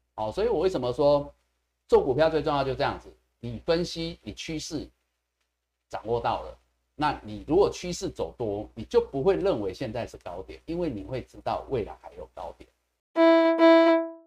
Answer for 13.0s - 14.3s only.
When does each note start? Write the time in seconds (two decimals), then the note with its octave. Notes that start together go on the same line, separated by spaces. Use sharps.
13.17 E4
13.59 E4